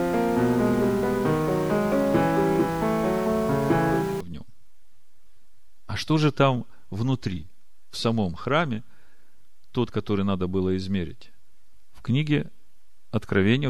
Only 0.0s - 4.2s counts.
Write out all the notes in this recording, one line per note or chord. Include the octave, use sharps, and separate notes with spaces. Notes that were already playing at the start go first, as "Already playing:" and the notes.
Already playing: F3 C4
A#3
B2
G#3
G3
B3
D#3
F#3
G#3
C#4
E3
G3
E3
A3
F#3
A3
C#3
E3
G3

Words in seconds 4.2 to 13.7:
в нем. А что же там внутри, в самом храме, тот, который надо было измерить? В книге Откровения